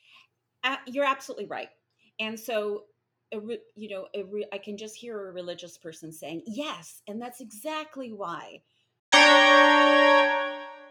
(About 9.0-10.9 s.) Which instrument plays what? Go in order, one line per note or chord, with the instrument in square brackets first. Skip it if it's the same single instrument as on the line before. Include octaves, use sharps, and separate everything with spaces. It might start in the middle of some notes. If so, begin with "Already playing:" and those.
[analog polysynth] D4 C#5 G5 A#5 G#6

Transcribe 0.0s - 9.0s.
uh, you're absolutely right and so you know, I can just hear a religious person saying, yes, and that's exactly why,